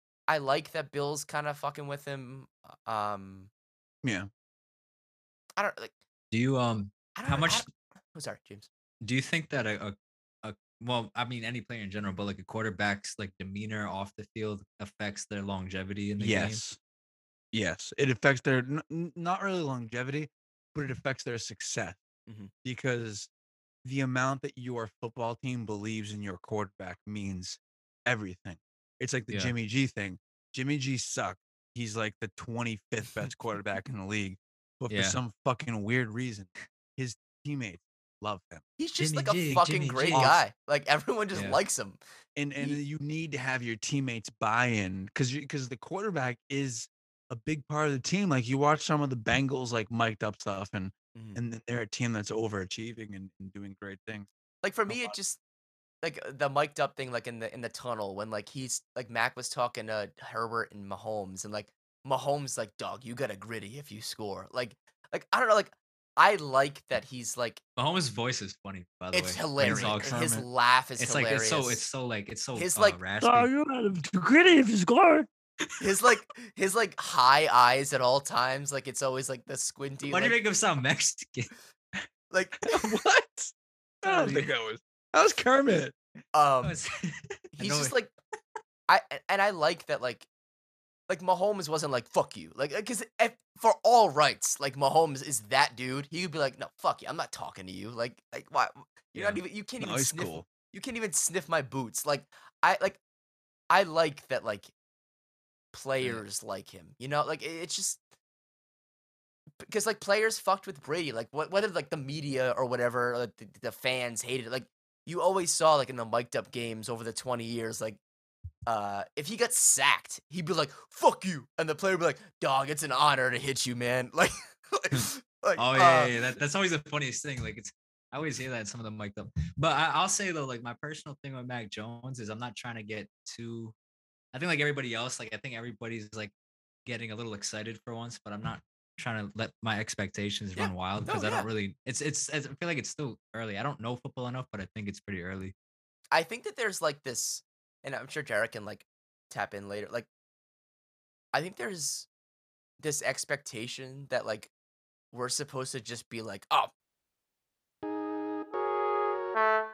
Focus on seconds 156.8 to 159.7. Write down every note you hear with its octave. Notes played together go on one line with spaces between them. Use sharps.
D#4 G#4
F#4 G#4 A#4 C#5
A3